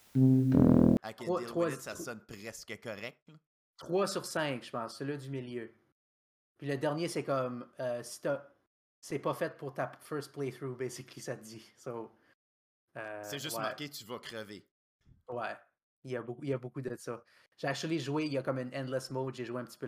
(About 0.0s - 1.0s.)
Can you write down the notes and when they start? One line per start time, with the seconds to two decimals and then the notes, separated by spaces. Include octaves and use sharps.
0.16 C3
0.53 E1